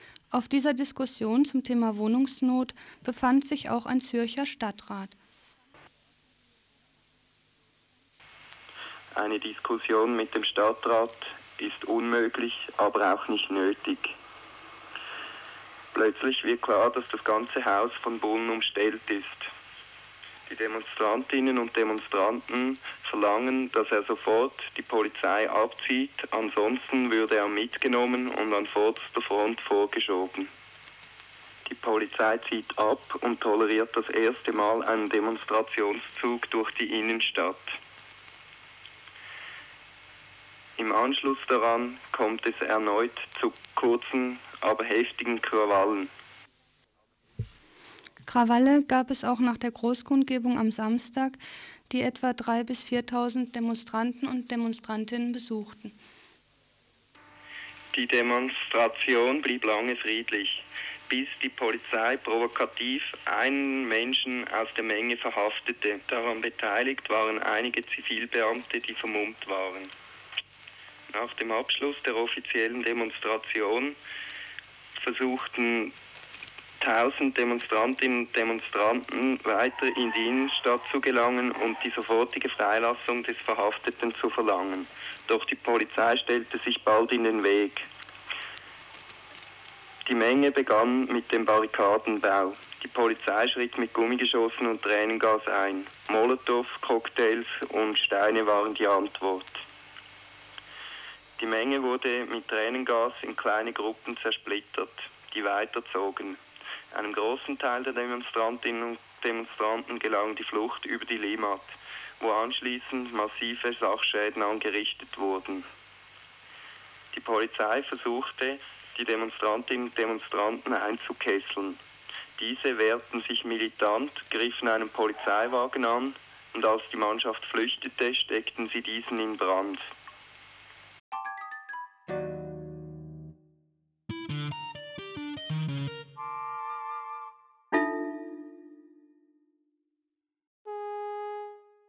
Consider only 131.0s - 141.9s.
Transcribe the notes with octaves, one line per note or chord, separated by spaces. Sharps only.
G5 A5 C6 D6
G5 D6 G#6
D#6 B6
A6
B5 G#6
D#2 F#3 F#4 D5
E4
D3
A#5
D5
G4
D4
D#5
D#3
C#3
A#4
A#4 A5 C6 D6
D4 D#4 F4 A4 E5
G#4